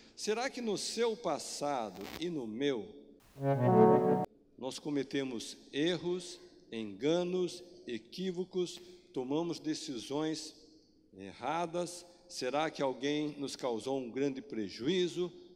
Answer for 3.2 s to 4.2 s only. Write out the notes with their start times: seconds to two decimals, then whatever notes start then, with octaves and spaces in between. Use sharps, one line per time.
3.38 C#3
3.53 B2
3.66 A2 F#3
3.79 E3
3.84 B2 D3
4.00 B2 D3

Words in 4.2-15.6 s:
nós cometemos erros, enganos, equívocos, tomamos decisões erradas? Será que alguém nos causou um grande prejuízo,